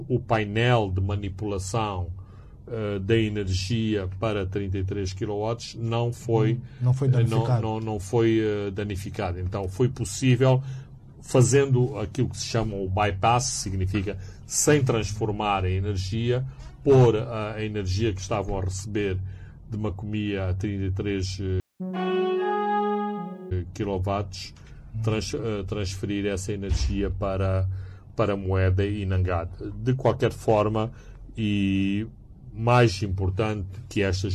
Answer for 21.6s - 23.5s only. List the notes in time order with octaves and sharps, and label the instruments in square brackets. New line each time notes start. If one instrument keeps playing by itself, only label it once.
[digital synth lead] F#3
[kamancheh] F#4
[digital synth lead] G#3
[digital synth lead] G#3 [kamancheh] G#4
[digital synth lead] F3
F#3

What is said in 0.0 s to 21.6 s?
o painel de manipulação uh, da energia para 33 kW não foi, não foi danificado. Não, não, não foi uh, danificado. Então foi possível, fazendo aquilo que se chama o bypass, significa sem transformar a energia, pôr a, a energia que estavam a receber de Macomia a 33